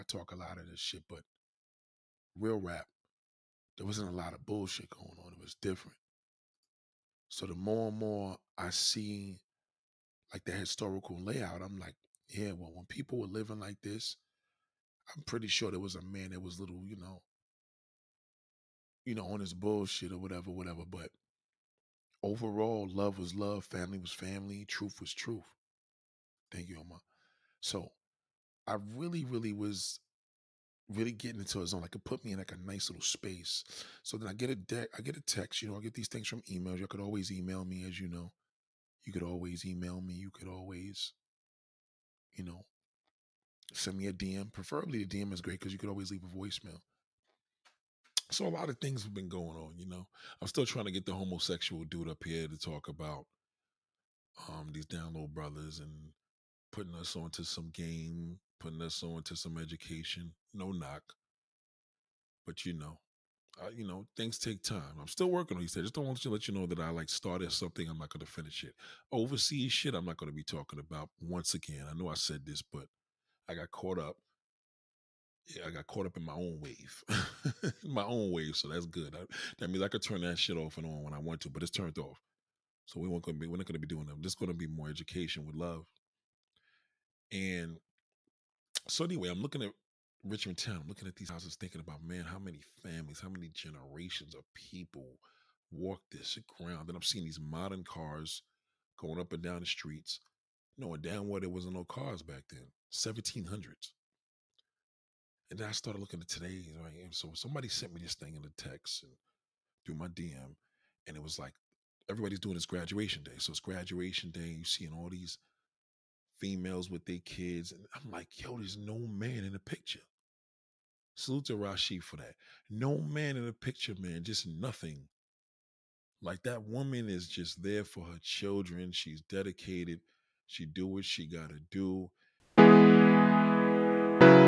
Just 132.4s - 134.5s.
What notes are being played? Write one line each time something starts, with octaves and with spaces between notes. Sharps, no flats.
E3 G#3 B3 G#4 B4
C#3 F#3 E4 B4